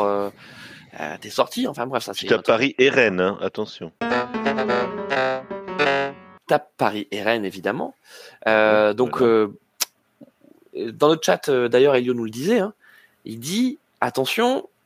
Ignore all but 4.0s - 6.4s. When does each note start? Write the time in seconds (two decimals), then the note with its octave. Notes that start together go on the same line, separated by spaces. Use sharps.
4.01 A#3
4.10 B2 B3
4.34 A3
4.45 C#3 A3
4.57 C3 G#3
4.68 B2 G3
4.81 F#3
4.90 G#3
4.98 G3
5.11 C#3
5.16 C3
5.50 G3
5.68 F#3
5.79 D3
5.85 C#3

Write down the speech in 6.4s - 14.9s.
tape Paris et Rennes évidemment. Euh, donc Voilà. euh, dans le chat, d'ailleurs, Elio nous le disait, il dit attention,